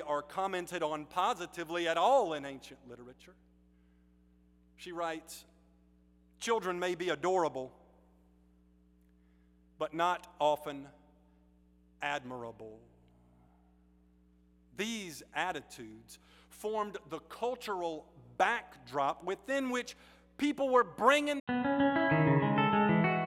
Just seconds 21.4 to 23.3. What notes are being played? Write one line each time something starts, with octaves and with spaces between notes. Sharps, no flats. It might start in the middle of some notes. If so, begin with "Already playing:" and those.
B3
C#4
C#4
E4
D#3
C#3
G#3
A4
G#3
E3
F#4